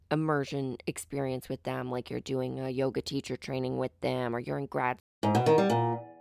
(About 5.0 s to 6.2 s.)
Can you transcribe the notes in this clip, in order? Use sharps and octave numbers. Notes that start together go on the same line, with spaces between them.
G#2
B2
D#3
G3
A#2